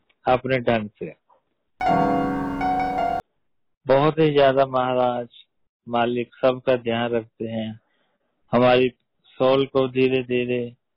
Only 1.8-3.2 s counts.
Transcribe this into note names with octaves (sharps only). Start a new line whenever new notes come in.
F#5
G#1 F#2 C#3 F#3 B3 F5
F#5
F#5
F5